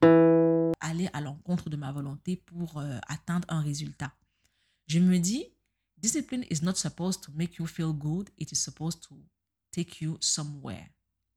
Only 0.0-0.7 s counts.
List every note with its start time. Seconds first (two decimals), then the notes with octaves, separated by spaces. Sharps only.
0.02 E3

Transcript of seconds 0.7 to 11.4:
aller à l'encontre de ma volonté pour euh, atteindre un résultat. Je me dis, Discipline is not supposed to make you feel good, it is supposed to take you somewhere.